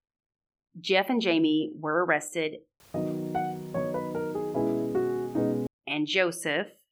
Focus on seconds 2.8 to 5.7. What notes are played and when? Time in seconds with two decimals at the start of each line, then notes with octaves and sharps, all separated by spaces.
2.94 D#3 F#3 B3 D#4 D#5
3.35 F#5
3.74 D#3 F#3 B3 D#4 C#5
3.94 B4
4.15 A#4
4.35 G#4
4.54 B2 G#3 C#4 E4 G#4 B4
4.95 F#4
5.35 B2 G#3 C#4 D#4 G#4 B4